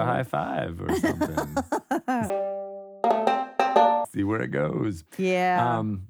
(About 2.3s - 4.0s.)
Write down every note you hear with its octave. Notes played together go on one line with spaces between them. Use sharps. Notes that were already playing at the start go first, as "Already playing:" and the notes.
Already playing: G3
A#3
A3
C4
C4
A#3 D4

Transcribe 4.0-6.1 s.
See where it goes. Yeah. Um,